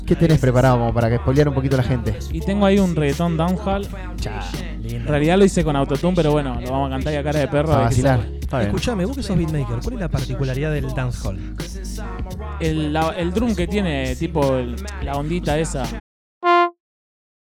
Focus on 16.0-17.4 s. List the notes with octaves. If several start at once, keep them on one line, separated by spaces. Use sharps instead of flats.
F4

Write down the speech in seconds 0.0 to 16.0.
¿Qué tenés preparado como para que spoilear un poquito a la gente? Y tengo ahí un reggaetón downhall. En realidad lo hice con autotune, pero bueno, lo vamos a cantar y a cara de perro. A vacilar. Escuchame, vos que sos beatmaker, ¿cuál es la particularidad del dancehall? El, la- el drum que tiene, tipo el- la ondita esa.